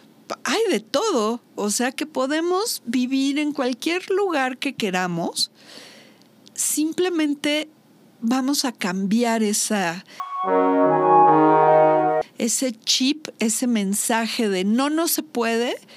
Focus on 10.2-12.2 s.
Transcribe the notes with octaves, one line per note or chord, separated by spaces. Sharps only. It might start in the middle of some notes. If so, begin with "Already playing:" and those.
Already playing: F#5 C#6
F#3 C#4 A#4 D#5
D#3 F#4 C#5 G#5 C#6
D#3 D#4 G#4 F#5
F#4 D#5 F#5
A#4 D#5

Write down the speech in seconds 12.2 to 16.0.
ese chip, ese mensaje de no, no se puede